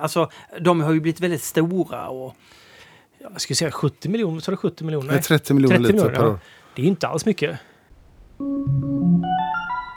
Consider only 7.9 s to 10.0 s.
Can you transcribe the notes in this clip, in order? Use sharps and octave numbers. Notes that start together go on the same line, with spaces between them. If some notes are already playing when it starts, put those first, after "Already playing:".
C#4
C#3
C#4
F3
F#5
A5
F6
B5